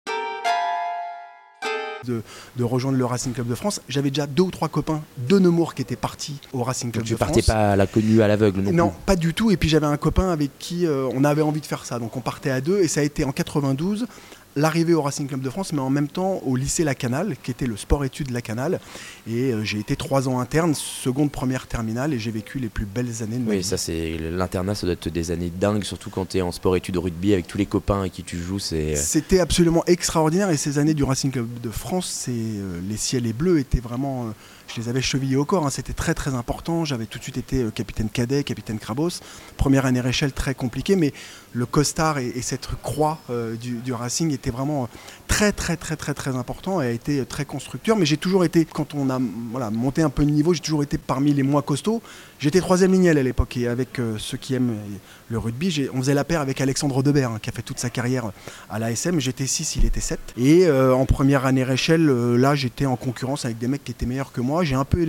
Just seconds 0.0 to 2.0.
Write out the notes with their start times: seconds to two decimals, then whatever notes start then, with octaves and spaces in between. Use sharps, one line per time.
0.07 G4 A4 A#4
0.45 F5 G#5 A5 B5
1.62 G#4 A4 D#5 G5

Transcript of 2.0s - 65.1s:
de, de rejoindre le Racing Club de France. J'avais déjà deux ou trois copains de qui était parti au Racing Club tu de partais pas à la connue à l'aveugle non Non, pas du tout. Et puis j'avais un copain avec qui euh, on avait envie de faire ça. Donc on partait à deux et ça a été en 92 l'arrivée au Racing Club de France, mais en même temps au lycée La Canale, qui était le sport-études La Canale. Et euh, j'ai été trois ans interne, seconde, première, terminale, et j'ai vécu les plus belles années de ma oui, Oui, ça c'est l'internat, ça doit être des années dingues, surtout quand tu es en sport-études rugby avec tous les copains avec qui tu joues. Euh, C'était absolument extraordinaire, et ces années du Racing Club de France, c'est euh, les ciels et bleus étaient vraiment je les avais chevillés au corps. Hein. C'était très très important. J'avais tout de suite été capitaine cadet, capitaine Krabos. Première année Réchelle très compliquée, mais le costard et, cette croix du, du, Racing était vraiment très très très très très important et a été très constructeur. Mais j'ai toujours été, quand on a voilà, monté un peu de niveau, j'ai toujours été parmi les moins costauds. J'étais troisième lignel à l'époque et avec euh, ceux qui aiment le rugby, on faisait la paire avec Alexandre Debert hein, qui a fait toute sa carrière à l'ASM. J'étais 6, il était 7. Et euh, en première année Réchelle, euh, là j'étais en concurrence avec des mecs qui étaient meilleurs que moi. J'ai un peu